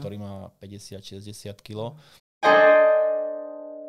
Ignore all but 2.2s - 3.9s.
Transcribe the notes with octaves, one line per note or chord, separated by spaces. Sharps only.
D4 A4 C5 D#5 G5 G#5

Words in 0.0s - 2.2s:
ktorý má 50-60 kg